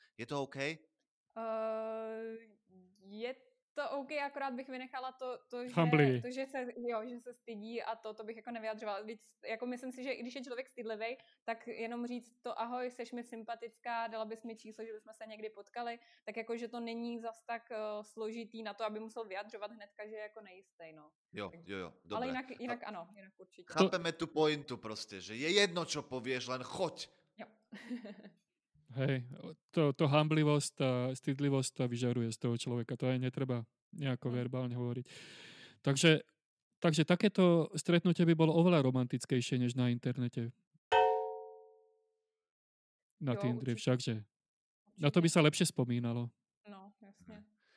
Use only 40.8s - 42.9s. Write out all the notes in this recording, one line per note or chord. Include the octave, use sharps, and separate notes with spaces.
A4 C5 F#5 A5 A#5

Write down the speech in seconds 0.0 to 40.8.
Je to OK? Uh, je to OK, akorát bych vynechala to, to, že, to že, se, jo, že se stydí a to, to bych jako nevyjadřovala. Víc, jako myslím si, že i když je člověk stydlivý, tak jenom říct to ahoj, seš mi sympatická, dala bys mi číslo, že bychom se někdy potkali, tak jako, že to není zas tak uh, složitý na to, aby musel vyjadřovat hnedka, že je jako nejistý, no. Jo, jo, jo, dobré. Ale jinak, jinak ano, jinak určitě. Chápeme tu pointu prostě, že je jedno, čo povieš, len choď. Jo. Hej, to, to hamblivosť a stydlivosť to vyžaruje z toho človeka. To aj netreba nejako mm. verbálne hovoriť. Takže, takže takéto stretnutie by bolo oveľa romantickejšie než na internete,